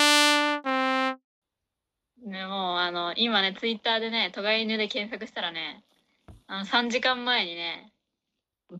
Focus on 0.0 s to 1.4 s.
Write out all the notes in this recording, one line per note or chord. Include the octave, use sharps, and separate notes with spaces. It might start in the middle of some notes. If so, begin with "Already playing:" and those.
Already playing: D4
C4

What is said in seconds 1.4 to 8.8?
ね、もう、あの、今ね、ツイッターでね、トガ犬で検索したらね、あの、3時間前にね、